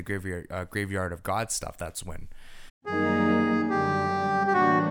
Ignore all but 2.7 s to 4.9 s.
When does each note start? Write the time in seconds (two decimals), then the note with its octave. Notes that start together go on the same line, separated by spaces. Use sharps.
2.85 F#2 D#3 G3 A#3 D#4 G#4
3.69 F#2 D3 G3 G4
4.47 G4
4.53 A2 E3 G3 A#3 D4 F#4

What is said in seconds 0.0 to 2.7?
graveyard uh, graveyard of God stuff, that's when